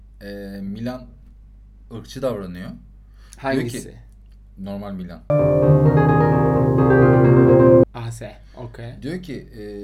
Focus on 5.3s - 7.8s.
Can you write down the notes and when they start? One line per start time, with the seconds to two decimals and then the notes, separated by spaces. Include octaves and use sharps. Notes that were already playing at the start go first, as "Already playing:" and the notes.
Already playing: D3 D5 F5
5.39 F1
5.62 D#2 D3
5.85 C2 A#4
5.97 G#4
6.08 A#2 G#4
6.20 A#4
6.32 C2
6.55 A#2
6.78 C2 G#4
6.90 G4
7.01 A#2 F4
7.13 G3
7.24 C2 A#3
7.36 C4
7.47 A#2 A#3
7.59 C4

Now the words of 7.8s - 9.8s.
AC. Okey. Diyor ki e,